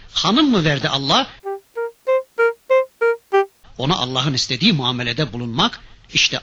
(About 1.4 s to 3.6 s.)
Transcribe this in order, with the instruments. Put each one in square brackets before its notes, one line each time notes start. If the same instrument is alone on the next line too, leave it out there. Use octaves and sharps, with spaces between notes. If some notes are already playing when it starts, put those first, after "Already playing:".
[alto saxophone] G4
A#4
C5
A#4
C5
A#4
G4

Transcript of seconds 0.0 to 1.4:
Hanım mı verdi Allah?